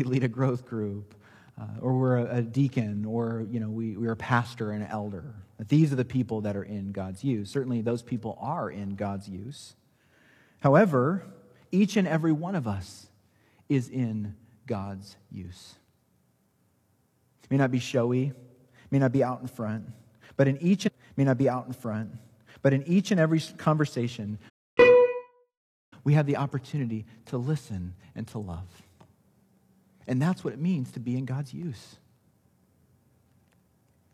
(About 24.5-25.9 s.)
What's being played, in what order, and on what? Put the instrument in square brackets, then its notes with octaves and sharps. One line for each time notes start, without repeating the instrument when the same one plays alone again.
[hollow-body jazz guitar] B4